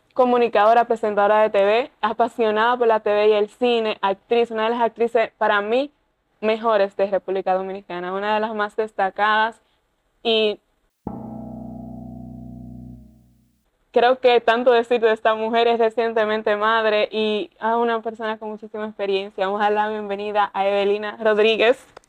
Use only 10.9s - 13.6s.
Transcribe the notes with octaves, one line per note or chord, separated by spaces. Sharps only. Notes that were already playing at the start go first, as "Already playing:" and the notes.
B1 A3